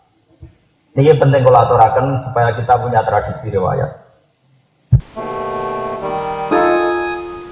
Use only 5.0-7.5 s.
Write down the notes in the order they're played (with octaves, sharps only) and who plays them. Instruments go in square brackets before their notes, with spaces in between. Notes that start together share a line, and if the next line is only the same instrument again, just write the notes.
[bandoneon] D#2 B2 A3
D#3 G3
[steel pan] D#4 F4 A4 [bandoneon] G#5 D#6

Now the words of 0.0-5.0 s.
Ini penting kalau aturakan supaya kita punya tradisi riwayat.